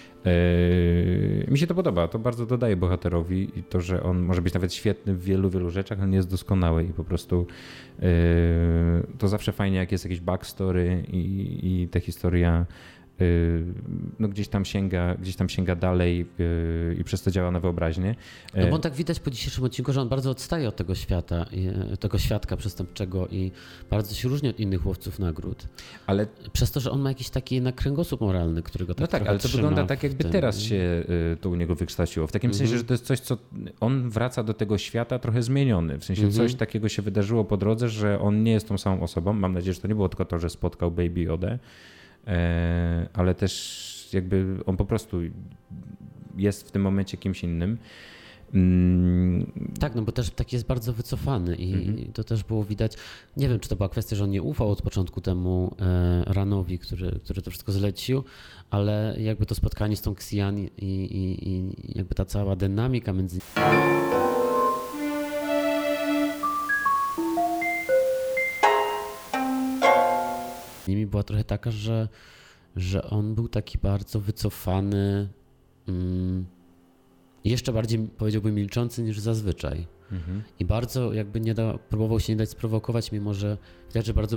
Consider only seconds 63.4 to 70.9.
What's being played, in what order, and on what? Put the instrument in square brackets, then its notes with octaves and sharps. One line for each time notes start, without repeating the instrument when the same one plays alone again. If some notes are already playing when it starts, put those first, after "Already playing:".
[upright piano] A1 D2 [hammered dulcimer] A#3 F4
[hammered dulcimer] F3 [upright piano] C#4 A6 D7
[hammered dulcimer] A4
[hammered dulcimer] D#3 G3 C4 [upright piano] B3
[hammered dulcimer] C5
[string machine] D4
D4 E5
[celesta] D6
G#6
C#6
E4
F5
C7
C5
C7
[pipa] G#4 C5 E5 A#5
C4
B2 C5 C#5 F5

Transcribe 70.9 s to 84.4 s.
nimi była trochę taka, że, że on był taki bardzo wycofany, mm, jeszcze bardziej powiedziałbym milczący niż zazwyczaj. mhm. I bardzo jakby nie da, próbował się nie dać sprowokować, mimo że widać, że bardzo